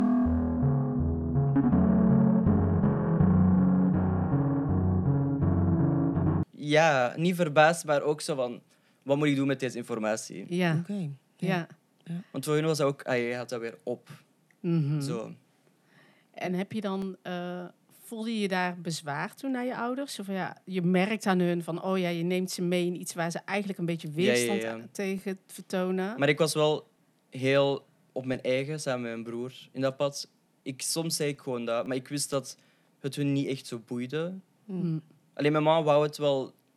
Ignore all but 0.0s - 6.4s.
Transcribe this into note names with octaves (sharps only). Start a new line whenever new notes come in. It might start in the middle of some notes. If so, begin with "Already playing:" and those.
Already playing: G#3 B3
E2
C#3
E2
C#3
C#4
B3
E2 F#3 A3
C#3
F#2 E3 G#3
C#3 E3 G#3
F#2 D#3 F#3
C#3
F#2 D#3
C#3
F#2
C#3
F#2 E3
C#3
F#2 E3
D#3